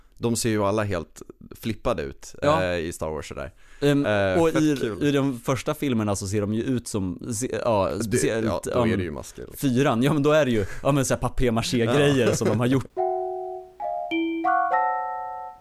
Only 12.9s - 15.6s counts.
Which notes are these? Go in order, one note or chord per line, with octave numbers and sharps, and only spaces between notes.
F#4 E5 F#5 G5
D#5 F5 G#5
E4 D7 G7
F5 F#5 C#6 D6 F6 F#6
C5 C#5 F#5 A5 E6 A#6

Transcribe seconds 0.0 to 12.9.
De ser ju alla helt flippade ut Ja. eh, i Star Wars sådär. Ehm, Eh, och i, kul. i de första filmerna så ser de ju ut som, se- ja, Det, speciellt, ja, då ja, är det ju masker. Liksom. fyran, ja men då är det ju, ja men såhär papier-maché-grejer som de har gjort